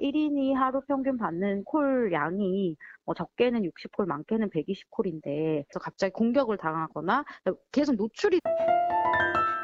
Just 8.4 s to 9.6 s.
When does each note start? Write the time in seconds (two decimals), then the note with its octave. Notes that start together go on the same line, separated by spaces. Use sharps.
8.45 E5
8.60 E5
8.68 F5
8.90 A5
9.05 B5
9.13 A6
9.20 G6
9.35 E6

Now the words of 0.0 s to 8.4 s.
1인이 하루 평균 받는 콜 양이 뭐 적게는 60콜, 많게는 120콜인데 갑자기 공격을 당하거나 계속 노출이